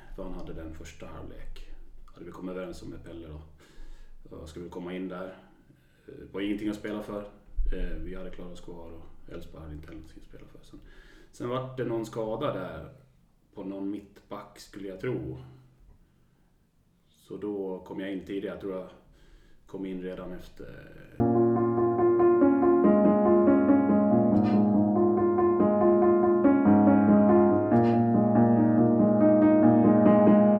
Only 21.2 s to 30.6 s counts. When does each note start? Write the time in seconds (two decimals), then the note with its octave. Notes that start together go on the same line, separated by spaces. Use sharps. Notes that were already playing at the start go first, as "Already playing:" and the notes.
Already playing: A#2 C#4
21.35 F4
21.56 F4
21.77 F4
21.98 F4
22.19 F4
22.41 C#4
22.62 F4
22.84 G#3
23.05 G#3
23.25 F4
23.47 C#4
23.68 C#4
23.89 G#3
24.11 A#2
24.32 G#2
24.53 G#3
24.74 G#2
24.96 F4
25.17 F4
25.38 F4
25.60 G#3
25.81 F4
26.02 F4
26.23 F4
26.44 C#4
26.65 G#2
26.87 C#4
27.08 G#3
27.29 F4
27.50 G#2
27.71 A#2
27.93 A#2
28.14 G#3
28.35 A#2
28.57 D#4
28.77 A#2
28.99 G#3
29.20 D#4
29.42 D#4
29.63 A#2
29.84 G#3
30.06 G#3
30.27 G#3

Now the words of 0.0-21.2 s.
För han hade den första halvlek. Hade vi kommit överens om med Pelle då. Jag skulle komma in där. Det var ingenting att spela för. Vi hade klarat oss kvar och Elfsborg hade inte heller någonting att spela för. Sen, sen var det någon skada där på någon mittback skulle jag tro. Så då kom jag in tidigare. Jag tror jag kom in redan efter